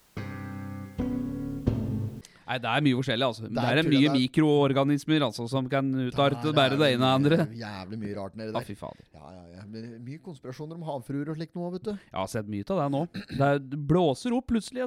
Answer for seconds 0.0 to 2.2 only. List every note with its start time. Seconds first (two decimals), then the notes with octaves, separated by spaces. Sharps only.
0.17 G2 C3
0.98 D1 B3 C#4
1.67 G#2 C3 A3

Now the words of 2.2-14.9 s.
Nei, det er mye forskjellig, altså. Det det er er, tror jeg mye det er- mikroorganismer altså, som kan utarte bare det ene og det andre. Jævlig mye rart nedi Ja, der. fy fader. Ja, ja, ja. Mye konspirasjoner om havfruer og slikt nå, vet du. Jeg har sett mye av det nå. Det, er, det blåser opp plutselig.